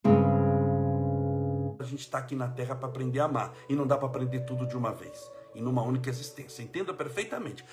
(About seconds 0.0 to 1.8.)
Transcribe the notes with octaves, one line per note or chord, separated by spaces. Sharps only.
G2 C#3 G#3 C4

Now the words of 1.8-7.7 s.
A gente está aqui na terra para aprender a amar. E não dá para aprender tudo de uma vez e numa única existência. Entenda perfeitamente.